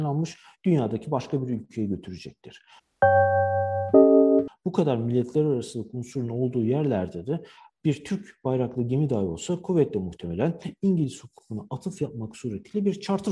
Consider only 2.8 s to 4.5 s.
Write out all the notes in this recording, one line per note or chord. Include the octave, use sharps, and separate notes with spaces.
G2 C#5 G5 G6
C#4 G4 A4 D#5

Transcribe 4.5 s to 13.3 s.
Bu kadar milletler arası unsurun olduğu yerlerde de bir Türk bayraklı gemi dahi olsa kuvvetle muhtemelen İngiliz hukukuna atıf yapmak suretiyle bir charter